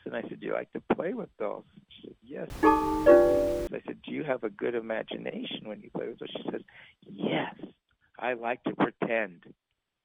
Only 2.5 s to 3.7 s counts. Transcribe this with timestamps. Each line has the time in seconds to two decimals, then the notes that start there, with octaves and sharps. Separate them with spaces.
2.63 D#4 G4 A4 A5 D6
3.06 C#4 D4 F4 G4 B4 D5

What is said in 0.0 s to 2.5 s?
And I said, do you like to play with dolls? She said, yes.